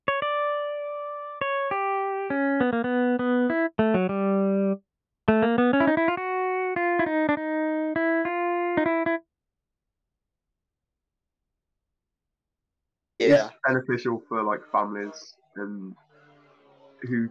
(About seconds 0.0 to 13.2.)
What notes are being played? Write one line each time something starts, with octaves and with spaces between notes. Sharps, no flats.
C#5
D5
C#5
G4
C#4
B3
A#3
B3
B3
E4
A3
F#3
G3
A3
A#3
B3
C#4
E4
D#4
E4
F4
F#4
F4
E4
D#4
D4
D#4
E4
F4
D#4
E4
E4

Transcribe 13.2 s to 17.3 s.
It is beneficial for like families and who